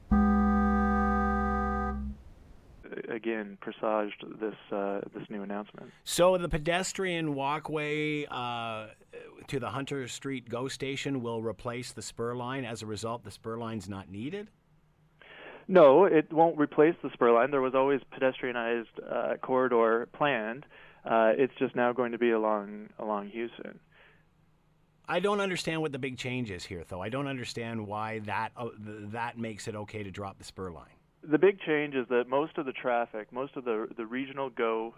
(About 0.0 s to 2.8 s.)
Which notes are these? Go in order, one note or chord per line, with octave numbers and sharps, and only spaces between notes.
C2 G#3 B3 G4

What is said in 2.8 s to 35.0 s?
again presaged this uh, this new announcement. So the pedestrian walkway uh, to the Hunter Street GO station will replace the spur line. As a result, the spur line's not needed. No, it won't replace the spur line. There was always pedestrianized uh, corridor planned. Uh, it's just now going to be along along Hughson. I don't understand what the big change is here, though. I don't understand why that uh, that makes it okay to drop the spur line. The big change is that most of the traffic, most of the the regional go